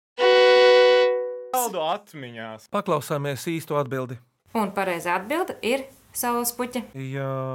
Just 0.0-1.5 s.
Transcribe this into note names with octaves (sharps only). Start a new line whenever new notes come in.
F#4 B4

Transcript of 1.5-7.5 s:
peldu atmiņās. Paklausāmies īsto atbildi. Un pareizā atbilde ir saules puķa. Jā,